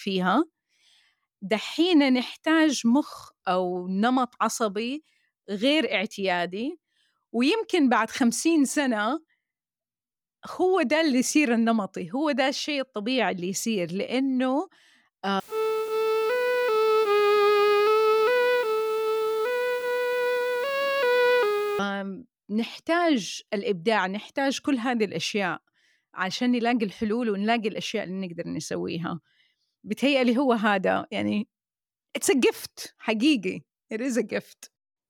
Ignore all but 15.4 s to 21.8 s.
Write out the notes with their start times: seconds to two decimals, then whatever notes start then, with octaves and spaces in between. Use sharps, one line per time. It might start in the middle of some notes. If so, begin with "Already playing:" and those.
15.51 A4
15.90 A4
16.29 B4
16.69 A4
17.08 G#4
17.87 A4
18.27 B4
18.66 A4
19.45 B4
19.85 B4
20.63 C#5
21.03 B4
21.43 G#4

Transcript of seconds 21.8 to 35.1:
نحتاج الإبداع نحتاج كل هذه الأشياء عشان نلاقي الحلول ونلاقي الأشياء اللي نقدر نسويها. بتهيألي هو هذا. يعني it's a gift حقيقي. It is a gift.